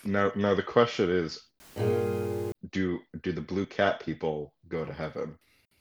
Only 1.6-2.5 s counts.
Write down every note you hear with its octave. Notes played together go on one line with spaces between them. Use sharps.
G2 A#2 F4 G#4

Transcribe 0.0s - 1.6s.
now now the question is